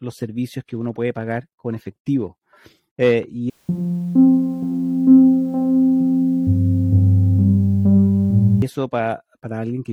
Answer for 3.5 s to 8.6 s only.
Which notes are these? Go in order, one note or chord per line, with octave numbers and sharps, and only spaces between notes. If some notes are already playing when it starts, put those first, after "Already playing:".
F3
C4
F3
C4
C4
F3
G2
G2
G3
G3
A2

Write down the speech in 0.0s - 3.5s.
los servicios que uno puede pagar con efectivo. Eh, y